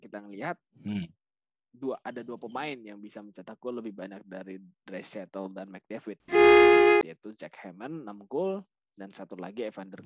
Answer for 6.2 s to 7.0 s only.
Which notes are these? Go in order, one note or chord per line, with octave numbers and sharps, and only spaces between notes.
F4 G#4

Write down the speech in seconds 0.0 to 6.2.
kita ngelihat hmm. dua ada dua pemain yang bisa mencetak gol lebih banyak dari Draisaitl dan McDavid